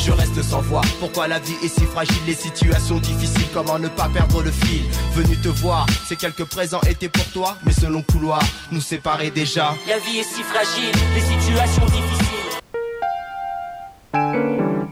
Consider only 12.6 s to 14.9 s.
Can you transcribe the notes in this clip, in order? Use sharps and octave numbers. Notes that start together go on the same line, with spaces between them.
A#4
F5 G5
D3 G5 G#5 E6 D7 E7
D3 A#3 C#4 B4 C#7
D3 E3 G3 C#4